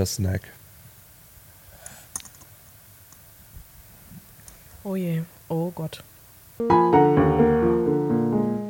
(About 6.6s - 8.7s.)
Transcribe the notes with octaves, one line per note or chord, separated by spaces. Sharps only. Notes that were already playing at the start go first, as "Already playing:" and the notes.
Already playing: A#3
F3 G#5 B5
D3 F#5 A#5
D#2
A#3
F3
D3
A#2
G#3